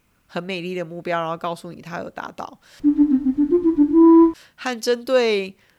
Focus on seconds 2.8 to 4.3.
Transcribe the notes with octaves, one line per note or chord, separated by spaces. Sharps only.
D4
D4
C4
C4
D4
F4
E4
D4
E4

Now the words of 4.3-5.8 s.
和针对，